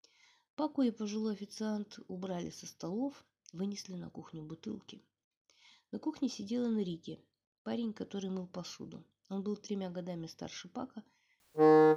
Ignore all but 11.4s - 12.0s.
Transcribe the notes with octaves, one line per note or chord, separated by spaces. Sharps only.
D#3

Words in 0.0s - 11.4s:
Паку и пожилой официант убрали со столов, вынесли на кухню бутылки. На кухне сидел Энрике, парень, который мыл посуду. Он был тремя годами старше Пака